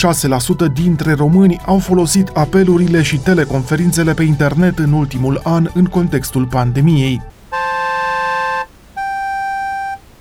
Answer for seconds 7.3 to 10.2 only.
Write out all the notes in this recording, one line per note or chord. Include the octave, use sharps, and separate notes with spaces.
C5 A5
G5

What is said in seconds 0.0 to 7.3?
dintre români au folosit apelurile și teleconferințele pe internet în ultimul an în contextul pandemiei.